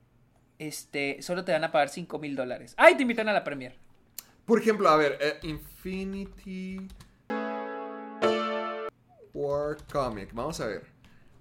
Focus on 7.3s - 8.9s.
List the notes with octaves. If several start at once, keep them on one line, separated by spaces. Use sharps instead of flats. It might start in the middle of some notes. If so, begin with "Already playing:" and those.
Already playing: A3 C#4 G#4 B4
A3 F4 A4 D5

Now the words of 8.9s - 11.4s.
War Comic. Vamos a ver.